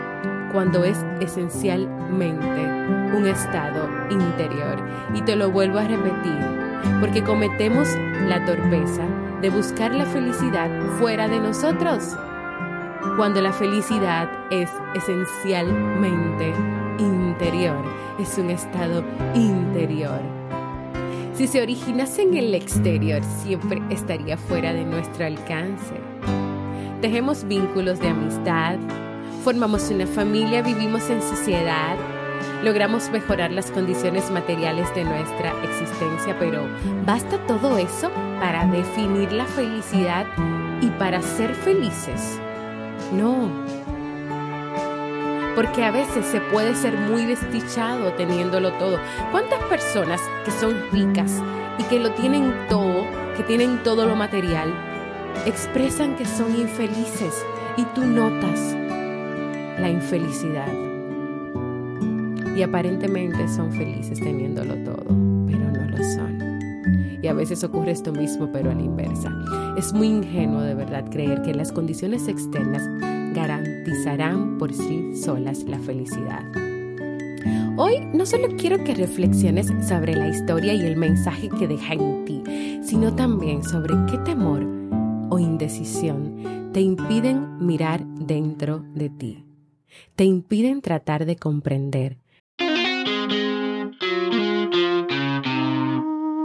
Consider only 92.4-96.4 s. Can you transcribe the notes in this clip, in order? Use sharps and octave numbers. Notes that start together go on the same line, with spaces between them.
C#4 F4
C4 D#4
A#3 F4
C4 F#4
G#3
G#3
F#3 F4
A#3
G#3
F3
C#3
C3 D#4